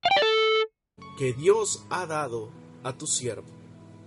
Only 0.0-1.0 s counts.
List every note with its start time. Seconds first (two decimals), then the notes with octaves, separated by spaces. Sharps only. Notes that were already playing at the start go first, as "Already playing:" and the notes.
0.05 F5
0.11 G5
0.17 D5
0.22 A4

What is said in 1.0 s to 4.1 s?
que Dios ha dado a tu siervo.